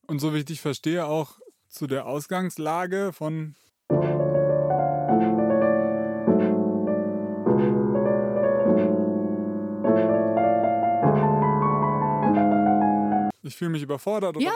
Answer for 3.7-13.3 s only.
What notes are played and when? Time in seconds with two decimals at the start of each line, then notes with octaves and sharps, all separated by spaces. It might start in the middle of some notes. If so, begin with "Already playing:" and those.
3.90 D2 D3 F3 D5
4.04 D5
4.20 C#5
4.34 C#5
4.49 D5
4.70 F#5
4.79 F5
5.09 A2 F3 A3 F#5
5.38 D5
5.50 C#5
5.61 D5
6.27 G#2 F#3 A3
6.87 D5
7.46 C#2 B2 G#3
7.95 C#5
8.05 D5
8.36 D5
8.43 C#5
8.59 C#5
8.65 G#2 F#3 A3
9.84 A2 F3 A3 C#5
10.09 D5
10.14 C#5
10.37 F5
10.43 D5
10.63 F5
10.83 F5
11.02 D2 D3 G#3 G#5
11.23 A5
11.42 B5
11.62 C#6
11.82 B5
12.02 A5
12.22 G#3 G#5
12.26 G#2
12.37 F5
12.51 F5
12.66 F#5
12.81 G#5
13.12 F#5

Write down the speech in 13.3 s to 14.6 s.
ich fühle mich überfordert oder ja.